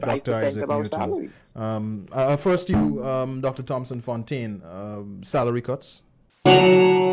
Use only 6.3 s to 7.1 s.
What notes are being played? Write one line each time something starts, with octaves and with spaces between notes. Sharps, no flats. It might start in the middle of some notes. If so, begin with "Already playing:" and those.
F#3 F#5 A5 A#5